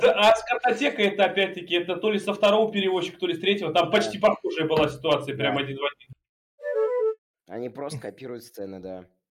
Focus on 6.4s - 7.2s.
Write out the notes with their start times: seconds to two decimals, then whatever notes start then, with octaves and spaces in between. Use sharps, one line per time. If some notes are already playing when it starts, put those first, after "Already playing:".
6.60 B4 D5
6.73 A4 C#5
6.86 B4
6.98 A4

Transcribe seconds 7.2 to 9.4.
Они просто копируют сцены, да.